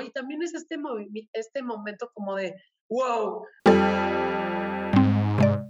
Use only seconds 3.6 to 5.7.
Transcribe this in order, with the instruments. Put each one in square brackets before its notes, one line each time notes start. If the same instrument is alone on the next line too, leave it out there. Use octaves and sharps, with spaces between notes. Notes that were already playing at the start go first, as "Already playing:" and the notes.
[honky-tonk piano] F2 G3 [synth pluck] F4 A4
[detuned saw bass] G#2 [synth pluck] G3 C4
[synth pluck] C3 G#3 D5